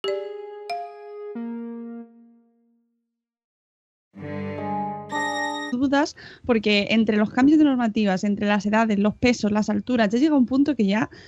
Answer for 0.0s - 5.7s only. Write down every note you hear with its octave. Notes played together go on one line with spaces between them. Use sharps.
G4 G#4 D5
F5
A#3
G2 D3
G#3
D4 G#4 A#6